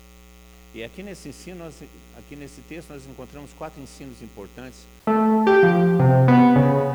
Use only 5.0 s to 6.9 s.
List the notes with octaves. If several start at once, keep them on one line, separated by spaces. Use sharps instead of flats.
A3
G4
F3
C3
B3
C#3